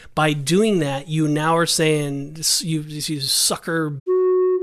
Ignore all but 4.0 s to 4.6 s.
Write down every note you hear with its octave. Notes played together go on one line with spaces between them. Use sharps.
F#4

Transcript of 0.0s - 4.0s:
By doing that, you now are saying, "You, you sucker,